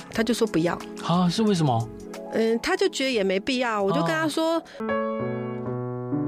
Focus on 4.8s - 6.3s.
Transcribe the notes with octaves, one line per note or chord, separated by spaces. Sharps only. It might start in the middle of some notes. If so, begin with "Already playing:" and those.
Already playing: A3
C#5
B2
B2
D3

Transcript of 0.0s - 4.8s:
他就说不要，啊，是为什么？嗯，他就觉得也没必要，我就跟他说，